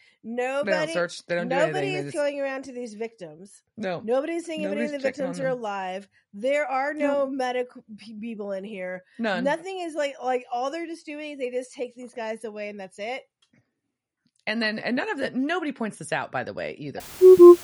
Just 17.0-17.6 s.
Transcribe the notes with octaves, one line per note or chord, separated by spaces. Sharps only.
F#4
F4